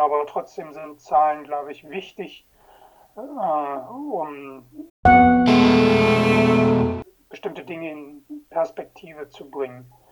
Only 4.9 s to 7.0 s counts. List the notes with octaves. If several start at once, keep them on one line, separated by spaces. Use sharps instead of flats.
F2 B3 F#5
B2 G#3 A3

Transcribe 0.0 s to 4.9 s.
Aber trotzdem sind Zahlen, glaube ich, wichtig, äh, um